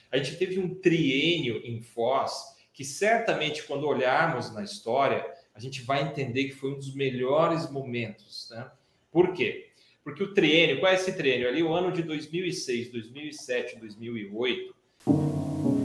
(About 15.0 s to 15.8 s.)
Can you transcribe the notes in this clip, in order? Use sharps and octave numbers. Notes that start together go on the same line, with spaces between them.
G1 F#2 D#3
B2 G#3 C#4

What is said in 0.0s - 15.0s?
A gente teve um triênio em Foz que certamente, quando olharmos na história, a gente vai entender que foi um dos melhores momentos. Né? Por quê? Porque o triênio, qual é esse triênio? Ali, o ano de 2006, 2007, 2008,